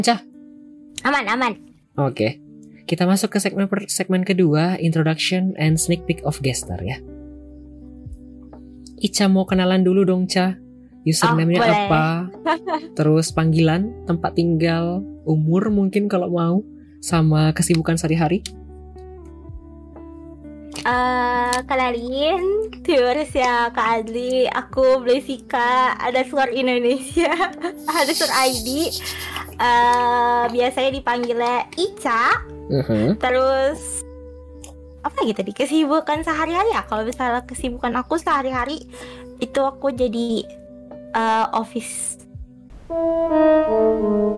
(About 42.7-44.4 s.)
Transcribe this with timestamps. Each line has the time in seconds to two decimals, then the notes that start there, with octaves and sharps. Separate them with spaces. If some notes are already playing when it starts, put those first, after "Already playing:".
42.90 E4
43.30 D#4
43.68 A3
44.00 G#3